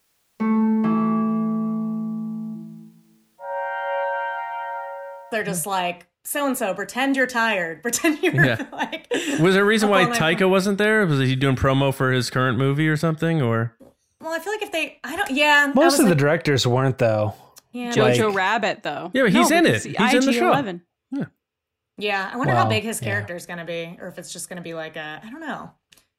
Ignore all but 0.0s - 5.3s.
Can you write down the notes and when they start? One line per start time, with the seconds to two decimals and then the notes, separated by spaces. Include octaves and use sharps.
0.40 A3
0.84 E3
3.41 C#5 F5 G5 A#5